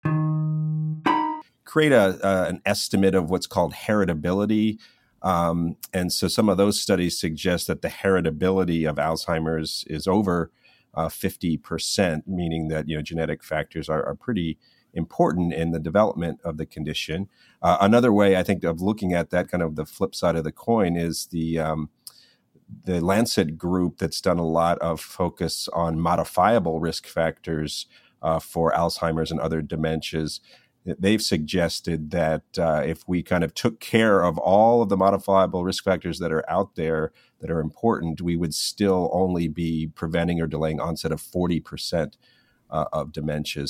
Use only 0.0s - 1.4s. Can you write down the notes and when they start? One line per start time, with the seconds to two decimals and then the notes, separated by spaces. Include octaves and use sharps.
0.05 D#3
1.06 D#4 A#5 B5